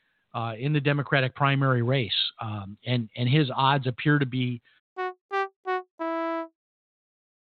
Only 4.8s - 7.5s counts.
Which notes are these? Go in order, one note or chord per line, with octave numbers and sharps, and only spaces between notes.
F#4
G4
F#4
E4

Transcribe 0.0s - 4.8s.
uh, in the Democratic primary race, um, and and his odds appear to be